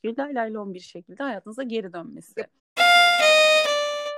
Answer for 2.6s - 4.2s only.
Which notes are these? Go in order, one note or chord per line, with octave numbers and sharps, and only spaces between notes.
F5
D#5
D5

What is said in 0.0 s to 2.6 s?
gibi lay lay lon bir şekilde hayatınıza geri dönmesi.